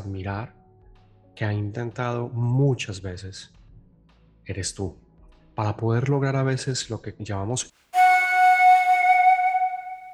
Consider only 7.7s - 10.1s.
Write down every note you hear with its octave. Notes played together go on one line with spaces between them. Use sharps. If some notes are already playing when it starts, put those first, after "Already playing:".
F#5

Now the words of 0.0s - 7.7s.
admirar que ha intentado muchas veces eres tú. Para poder lograr a veces lo que llamamos